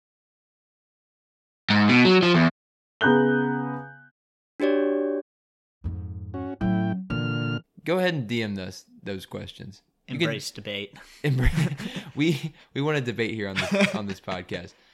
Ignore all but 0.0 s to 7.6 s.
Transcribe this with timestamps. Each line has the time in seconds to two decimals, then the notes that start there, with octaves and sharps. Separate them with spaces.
1.70 G#2
1.89 B2
2.05 F#3
2.23 F3
2.34 E2
3.01 C#3 B3 A#5 F#6 G6 G7
4.60 D4 F#4 G4 C#5 D5
5.84 F2 G#2
6.34 C#4 F#4
6.61 A2 F#3 C#4 E4 G5
7.10 A#2 D3 E3 F6